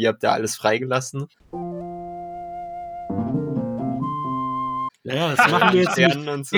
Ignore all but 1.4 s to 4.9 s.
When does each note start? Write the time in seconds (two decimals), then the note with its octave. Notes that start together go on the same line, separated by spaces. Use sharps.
1.53 F3 G5
1.62 F5
1.72 D5
1.81 F5
3.10 G2
3.18 A#2
3.26 C3
3.33 D3 A#4
3.47 C3
3.56 A#2 C5
3.78 C3 F5
3.87 A#2
3.94 C3
4.01 D3 C6
4.24 C3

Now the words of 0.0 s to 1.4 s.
ihr habt da alles freigelassen.